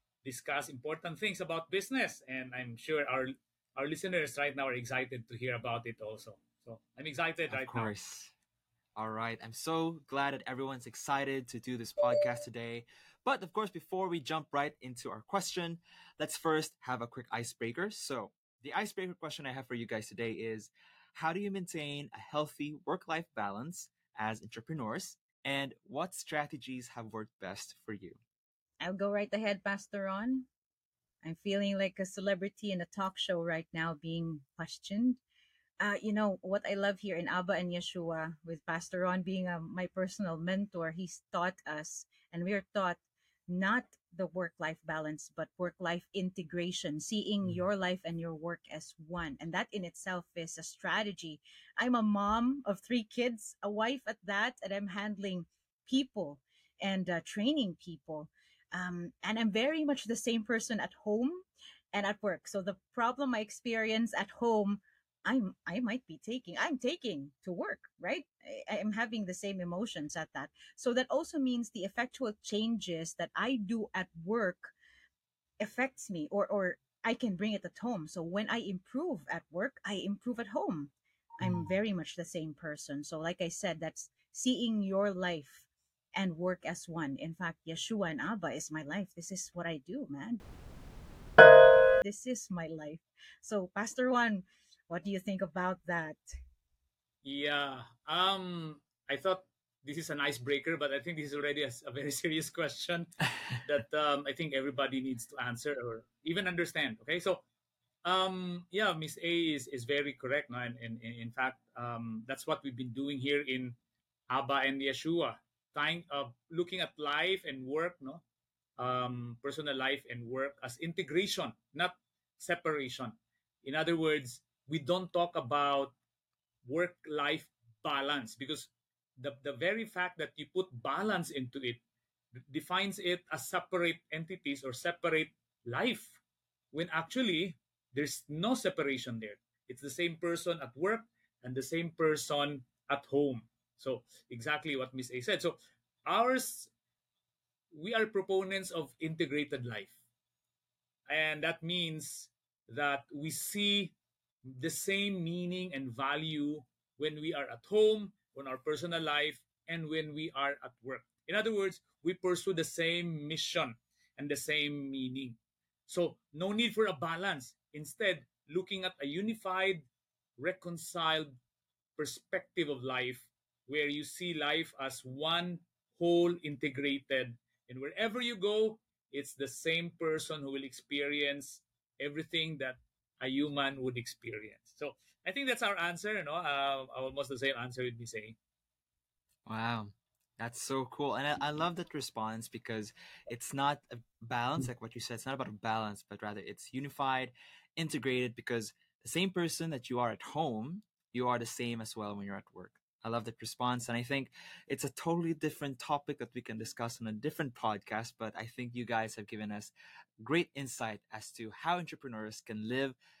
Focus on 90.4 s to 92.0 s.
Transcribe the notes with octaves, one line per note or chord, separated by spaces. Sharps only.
A#4 C5 D#5 E5 F#6 G#6